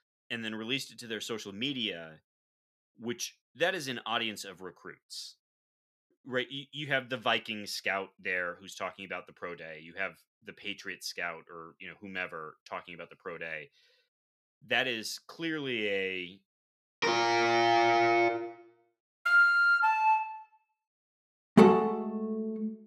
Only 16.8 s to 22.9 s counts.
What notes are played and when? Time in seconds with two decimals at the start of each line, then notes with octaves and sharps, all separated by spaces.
17.03 F4 A#4
19.25 F6
19.82 A5
21.57 G#3 A3 F#4 A4 F#5